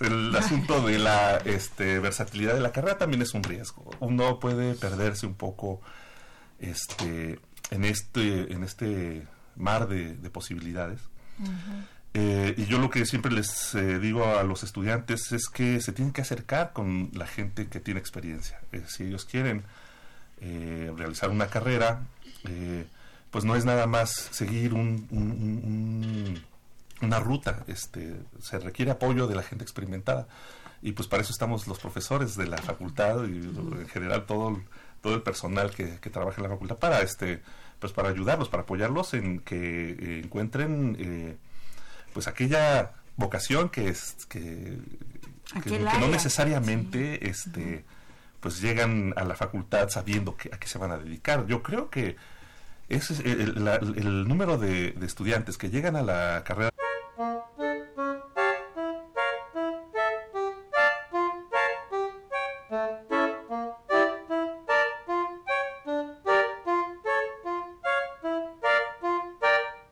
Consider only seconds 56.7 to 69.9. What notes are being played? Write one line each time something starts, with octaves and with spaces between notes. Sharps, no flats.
A#4 C#5
A#3
D4 A4
C#4
G4 C#5 F5 A5
E4
A#4 C#5 F5
E4
A4 E5
G4
D5 F5 A5
F4
A#4 C#5 F5 A5
G4
C#5 G5
A3
C#4 E4 A4 E5
A#3
E4 G4 D5
E4
A#4 D5 A5
F4
C#5 G5
D4
G4 A#4 D5
F4
A4 C#5
F4
C#5 F5
E4
A#4 D5 F5
F4
A#4 D5 G5